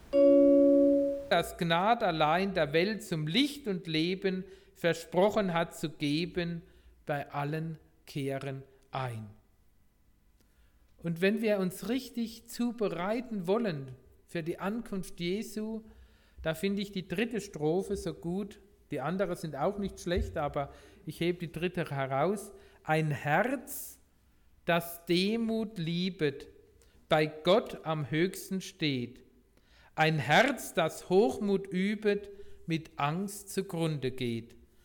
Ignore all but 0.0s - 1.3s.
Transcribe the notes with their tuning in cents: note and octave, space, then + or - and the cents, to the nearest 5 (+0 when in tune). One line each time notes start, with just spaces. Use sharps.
C#4 +35 F4 +0 C#5 +15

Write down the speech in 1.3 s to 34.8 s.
aus Gnade allein der Welt zum Licht und Leben versprochen hat zu geben, bei allen kehren ein. Und wenn wir uns richtig zubereiten wollen für die Ankunft Jesu, da finde ich die dritte Strophe so gut. Die anderen sind auch nicht schlecht, aber ich hebe die dritte heraus. Ein Herz, das Demut liebet, bei Gott am höchsten steht. Ein Herz, das Hochmut übet, mit Angst zugrunde geht.